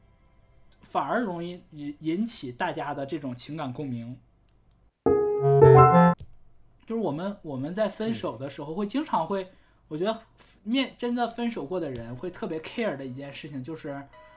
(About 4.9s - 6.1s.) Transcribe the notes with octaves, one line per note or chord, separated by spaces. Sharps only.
G#4
C#3
C3 A4
F#5 C6 E6
F3